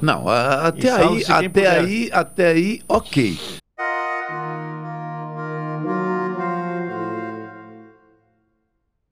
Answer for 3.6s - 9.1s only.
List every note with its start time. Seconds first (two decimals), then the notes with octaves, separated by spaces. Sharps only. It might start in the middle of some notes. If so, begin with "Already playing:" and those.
3.78 F4 A#4 D#5 F#5
4.30 D#3 A#3 F4 A#4
4.82 A#3 F4 A#4
5.34 A#3 F4 A#4
5.85 F#3 A#3 F4 A#4
6.36 F3 F#4 C5 F5
6.89 A2 F#4 C5 F5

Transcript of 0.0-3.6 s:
Não, a- até E aí, até aí, até aí, ok.